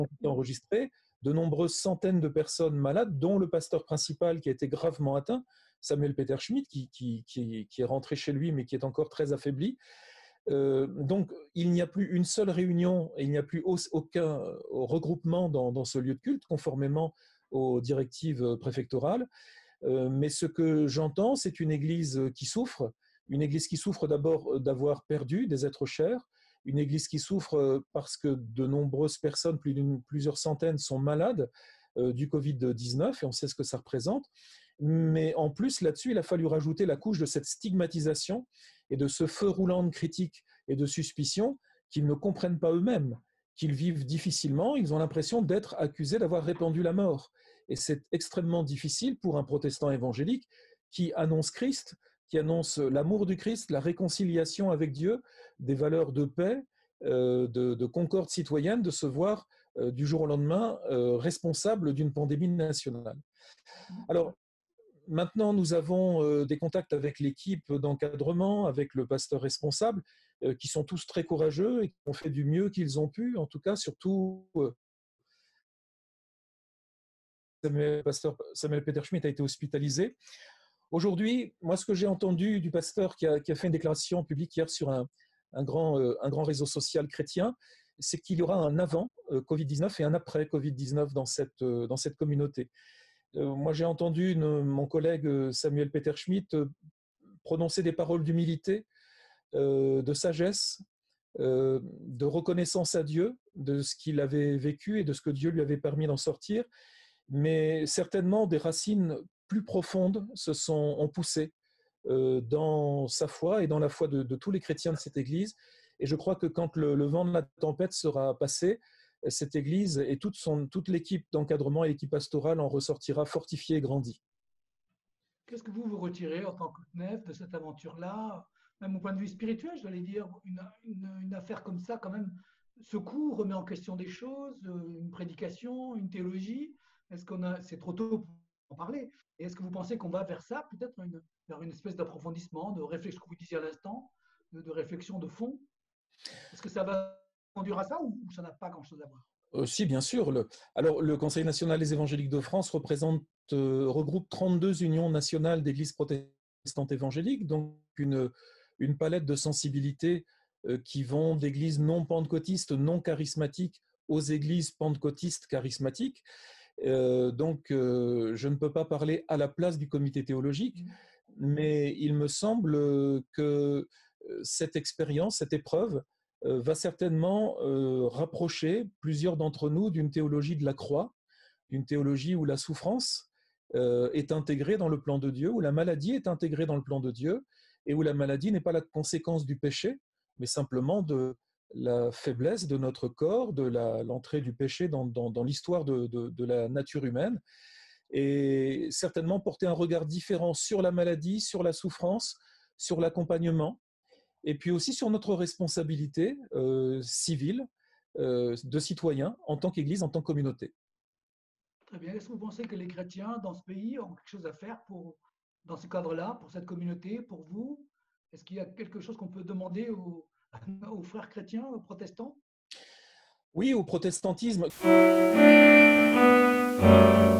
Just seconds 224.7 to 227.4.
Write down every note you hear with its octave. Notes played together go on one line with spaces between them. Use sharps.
F#3 E4
A3 C4 D4
B3
F#2 G3 A3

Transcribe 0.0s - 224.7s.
été enregistrés, de nombreuses centaines de personnes malades, dont le pasteur principal qui a été gravement atteint, Samuel Peter Schmidt, qui, qui est rentré chez lui, mais qui est encore très affaibli. Euh, donc, il n'y a plus une seule réunion il n'y a plus aucun euh, regroupement dans, ce lieu de culte, conformément aux directives préfectorales. Euh, mais ce que j'entends, c'est une Église qui souffre, une Église qui souffre d'abord d'avoir perdu des êtres chers, une Église qui souffre parce que de nombreuses personnes, plus plusieurs centaines, sont malades du Covid-19 et on sait ce que ça représente. Mais en plus, là-dessus, il a fallu rajouter la couche de cette stigmatisation et de ce feu roulant de critiques et de suspicions qu'ils ne comprennent pas eux-mêmes, qu'ils vivent difficilement, ils ont l'impression d'être accusés d'avoir répandu la mort. Et c'est extrêmement difficile pour un protestant évangélique qui annonce Christ, qui annonce l'amour du Christ, la réconciliation avec Dieu, des valeurs de paix, euh, de, concorde citoyenne, de se voir euh, du jour au lendemain euh, responsable d'une pandémie nationale. Alors, Maintenant, nous avons euh, des contacts avec l'équipe d'encadrement, avec le pasteur responsable, euh, qui sont tous très courageux et qui ont fait du mieux qu'ils ont pu, en tout cas, surtout euh, Samuel, pasteur Peter Schmidt a été hospitalisé. Aujourd'hui, moi, ce que j'ai entendu du pasteur qui a, fait une déclaration publique hier sur un, grand, réseau social chrétien, c'est qu'il y aura un avant Covid-19 et un après Covid-19 dans cette, dans cette communauté. Euh, moi, j'ai entendu mon collègue euh, Samuel Peter Schmidt euh, prononcer des paroles d'humilité, de sagesse, de reconnaissance à Dieu de ce qu'il avait vécu et de ce que Dieu lui avait permis d'en sortir. Mais certainement, des racines plus profondes se sont ont poussé dans sa foi et dans la foi de, tous les chrétiens de cette Église. Et je crois que quand le vent de la tempête sera passé, cette Église et toute, toute l'équipe d'encadrement et l'équipe pastorale en ressortira fortifiée et grandie. Qu'est-ce que vous vous retirez en tant que nef de cette aventure-là? Même au point de vue spirituel, j'allais dire, une, une, affaire comme ça, quand même, secoue, remet en question des choses, une prédication, une théologie. Est-ce qu'on a, c'est trop tôt pour en parler Et est-ce que vous pensez qu'on va vers ça, peut-être vers une espèce d'approfondissement, de réflexion, que vous disiez à l'instant, de réflexion de fond? Est-ce que ça va conduire à ça ou, ça n'a pas grand-chose à voir? Euh, si, bien sûr. Le, alors, le Conseil national des évangéliques de France représente, euh, regroupe 32 unions nationales d'églises protestantes évangéliques, donc une, une palette de sensibilités euh, qui vont d'églises non pentecôtistes, non charismatiques, aux églises pentecôtistes charismatiques. donc, je ne peux pas parler à la place du comité théologique, mmh. mais il me semble que cette expérience, cette épreuve, euh, va certainement euh, rapprocher plusieurs d'entre nous d'une théologie de la croix, d'une théologie où la souffrance euh, est intégrée dans le plan de Dieu, où la maladie est intégrée dans le plan de Dieu, et où la maladie n'est pas la conséquence du péché, mais simplement de, la faiblesse de notre corps, de l'entrée du péché dans, l'histoire de, la nature humaine, et certainement porter un regard différent sur la maladie, sur la souffrance, sur l'accompagnement, et puis aussi sur notre responsabilité euh, civile euh, de citoyens en tant qu'Église, en tant que communauté. Très bien. Est-ce que vous pensez que les chrétiens dans ce pays ont quelque chose à faire pour, dans ce cadre-là, pour cette communauté, pour vous? Est-ce qu'il y a quelque chose qu'on peut demander aux, aux frères chrétiens, aux protestants? Oui, au protestantisme,